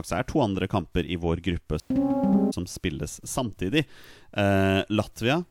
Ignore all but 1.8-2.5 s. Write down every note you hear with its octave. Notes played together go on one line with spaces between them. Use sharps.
C4
C#4
C4
G3
G#3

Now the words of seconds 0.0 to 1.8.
faktisk er to andre kamper i vår gruppe